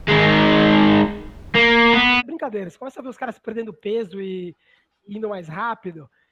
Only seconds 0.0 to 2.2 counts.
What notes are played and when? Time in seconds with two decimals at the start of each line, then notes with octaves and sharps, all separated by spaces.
0.08 D#3 G#3
1.55 A#3
1.94 B3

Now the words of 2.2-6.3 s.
Você começa a ver os caras perdendo peso e indo mais rápido.